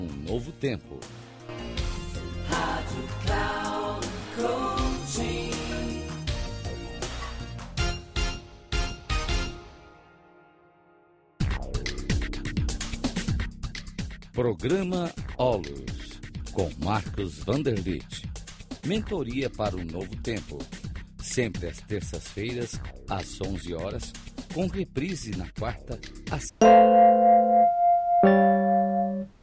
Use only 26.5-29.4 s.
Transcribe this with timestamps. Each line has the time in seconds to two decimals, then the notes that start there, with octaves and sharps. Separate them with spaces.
26.61 A3 B4 C5 F5
28.23 G3 C#5 A6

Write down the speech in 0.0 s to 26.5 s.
um novo tempo. Coaching. Programa Olos com Marcos Vanderlit. Mentoria para um novo tempo sempre às terças-feiras, às 11 horas, com reprise na quarta, às